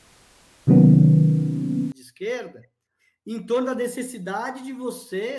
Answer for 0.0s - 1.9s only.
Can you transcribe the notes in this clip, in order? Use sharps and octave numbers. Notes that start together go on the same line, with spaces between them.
C3 D#3 F#3 A#3 B3 C#4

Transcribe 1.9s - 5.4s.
de esquerda, em torno da necessidade de você